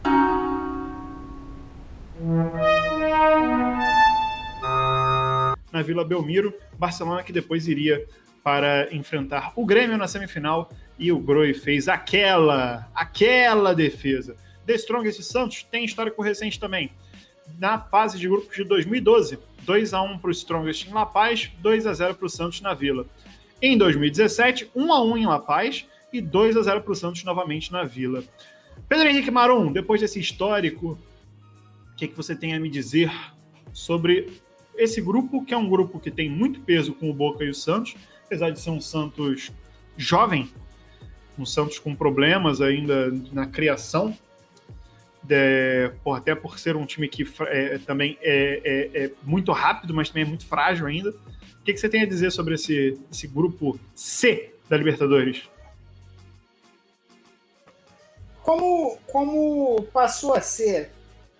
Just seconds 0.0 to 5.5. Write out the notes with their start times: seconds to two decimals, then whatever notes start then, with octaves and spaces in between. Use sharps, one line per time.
0.05 C#4 D#4 F#4
2.17 E3
2.56 D#5
2.89 D#4
3.39 B3
3.76 A5
4.62 C3 D#6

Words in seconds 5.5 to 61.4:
na Vila Belmiro. Barcelona que depois iria para enfrentar o Grêmio na semifinal. E o Groi fez aquela, aquela defesa. The Strongest Santos tem histórico recente também na fase de grupos de 2012. 2 a 1 para o Strongest em La Paz, 2 a 0 para o Santos na Vila. Em 2017, 1 a 1 em La Paz e 2 a 0 para o Santos novamente na Vila. Pedro Henrique Marum, depois desse histórico, o que, que você tem a me dizer sobre esse grupo, que é um grupo que tem muito peso com o Boca e o Santos, apesar de ser um Santos jovem, um Santos com problemas ainda na criação, de, por, até por ser um time que é, também é, é, é, muito rápido, mas também é muito frágil ainda. O que, que você tem a dizer sobre esse, esse grupo C da Libertadores? Como, como passou a ser